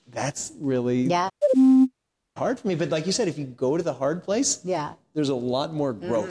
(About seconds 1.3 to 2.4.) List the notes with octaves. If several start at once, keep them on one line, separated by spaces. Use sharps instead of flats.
D5
C5
C4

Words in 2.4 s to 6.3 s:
hard for me. But like you said, if you go to the hard place, yeah. there's a lot more mm-hmm. growth